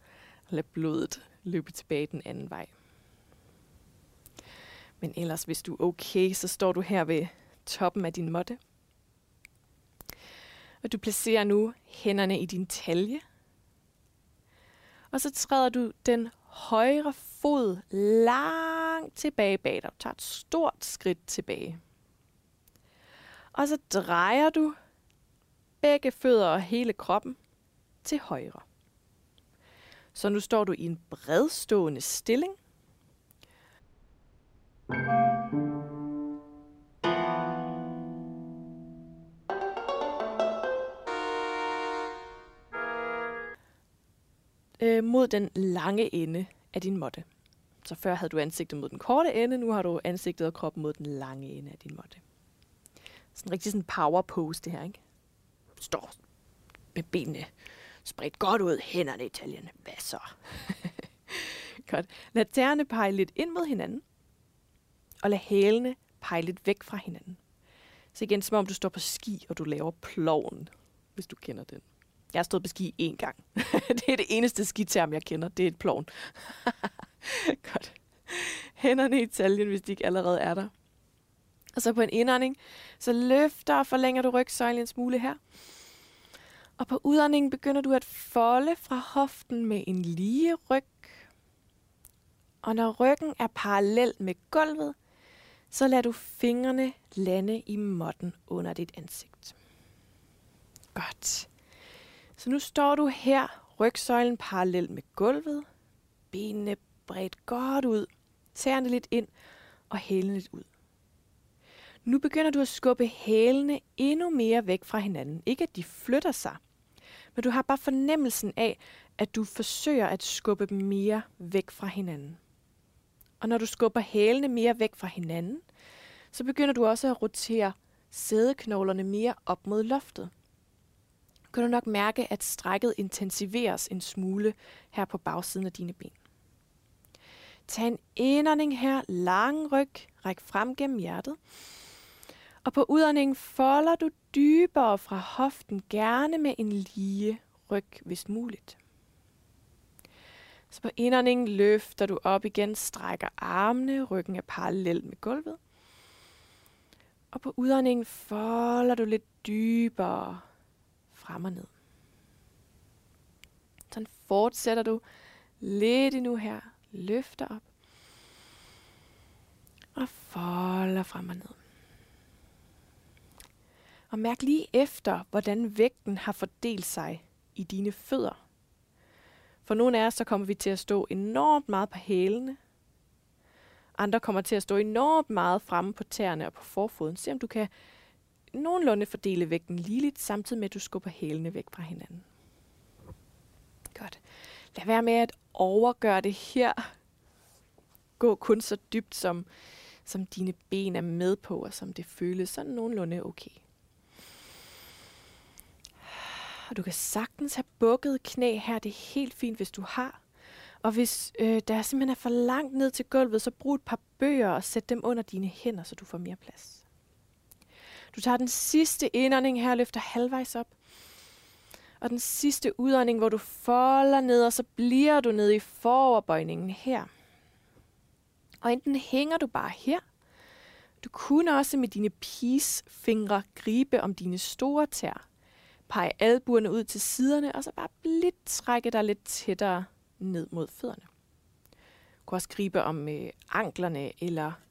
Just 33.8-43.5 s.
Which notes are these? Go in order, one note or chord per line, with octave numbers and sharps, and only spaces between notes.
F1 G6 C#7
A#3
D3
E3 F3 B3 F#5
G3
G4
A#4
C#5
D4
A3
E5
C5
D#4 F4 F#4 A#4
E3 A#3 G#4 A#4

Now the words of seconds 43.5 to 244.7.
øh, mod den lange ende af din måtte. Så før havde du ansigtet mod den korte ende, nu har du ansigtet og kroppen mod den lange ende af din måtte. Sådan rigtig sådan power pose det her, ikke? Står med benene spredt godt ud, hænderne i taljen. Hvad så? Godt. Lad tæerne pege lidt ind mod hinanden. Og lad hælene pege lidt væk fra hinanden. Så igen, som om du står på ski, og du laver ploven, hvis du kender den. Jeg har stået på ski én gang. det er det eneste skiterm, jeg kender. Det er et ploven. Godt. Hænderne i taljen, hvis de ikke allerede er der. Og så på en indånding, så løfter og forlænger du rygsøjlen en smule her. Og på udåndingen begynder du at folde fra hoften med en lige ryg. Og når ryggen er parallel med gulvet, så lader du fingrene lande i måtten under dit ansigt. Godt. Så nu står du her, rygsøjlen parallel med gulvet, benene bredt godt ud, tæerne lidt ind og hælene lidt ud. Nu begynder du at skubbe hælene endnu mere væk fra hinanden. Ikke at de flytter sig, men du har bare fornemmelsen af, at du forsøger at skubbe dem mere væk fra hinanden. Og når du skubber hælene mere væk fra hinanden, så begynder du også at rotere sædeknoglerne mere op mod loftet. Kan du nok mærke, at strækket intensiveres en smule her på bagsiden af dine ben. Tag en indånding her, lang ryg, ræk frem gennem hjertet. Og på udåndingen folder du dybere fra hoften, gerne med en lige ryg, hvis muligt. Så på indåndingen løfter du op igen, strækker armene, ryggen er parallel med gulvet. Og på udåndingen folder du lidt dybere rammer ned. Sådan fortsætter du lidt endnu her. Løfter op. Og folder frem og ned. Og mærk lige efter, hvordan vægten har fordelt sig i dine fødder. For nogle af os, så kommer vi til at stå enormt meget på hælene. Andre kommer til at stå enormt meget fremme på tæerne og på forfoden. Se om du kan nogenlunde fordele vægten ligeligt, samtidig med at du skubber hælene væk fra hinanden. Godt. Lad være med at overgøre det her. Gå kun så dybt, som, som dine ben er med på, og som det føles sådan nogenlunde okay. Og du kan sagtens have bukket knæ her. Det er helt fint, hvis du har. Og hvis øh, der simpelthen er for langt ned til gulvet, så brug et par bøger og sæt dem under dine hænder, så du får mere plads. Du tager den sidste indånding her og løfter halvvejs op. Og den sidste udånding, hvor du folder ned, og så bliver du nede i foroverbøjningen her. Og enten hænger du bare her, du kunne også med dine peace-fingre gribe om dine store tær. Pege albuerne ud til siderne, og så bare blidt trække dig lidt tættere ned mod fødderne. Du kan også gribe om øh, anklerne eller